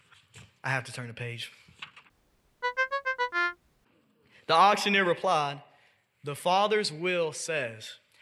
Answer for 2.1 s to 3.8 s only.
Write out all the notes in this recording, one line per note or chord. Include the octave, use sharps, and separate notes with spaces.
B4
C5
C#5
C5
B4
F4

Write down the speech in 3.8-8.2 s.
The auctioneer replied, The father's will says